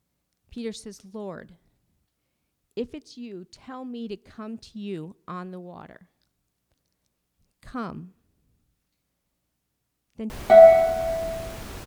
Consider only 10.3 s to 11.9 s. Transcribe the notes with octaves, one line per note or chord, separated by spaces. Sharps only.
E5 F#5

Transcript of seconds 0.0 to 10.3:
Peter says, Lord, if it's you, tell me to come to you on the water. Come. Then